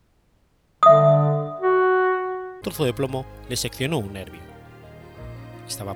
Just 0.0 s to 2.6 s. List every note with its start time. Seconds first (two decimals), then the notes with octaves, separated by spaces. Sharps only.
0.83 D3 E5 D#6
1.59 F#4